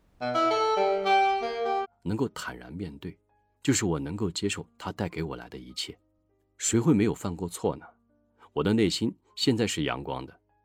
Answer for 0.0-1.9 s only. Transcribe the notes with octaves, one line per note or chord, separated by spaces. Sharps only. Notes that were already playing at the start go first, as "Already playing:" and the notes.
B2
E4
A4
G3
G4
A#3
G4